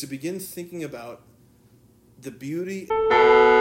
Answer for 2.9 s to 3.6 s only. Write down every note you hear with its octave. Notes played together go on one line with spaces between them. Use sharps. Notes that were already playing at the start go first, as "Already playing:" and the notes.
Already playing: A4
B2 A4